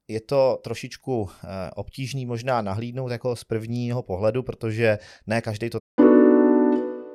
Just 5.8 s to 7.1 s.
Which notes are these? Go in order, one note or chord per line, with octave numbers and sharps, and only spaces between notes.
B3 D4 D#4 F#4 A4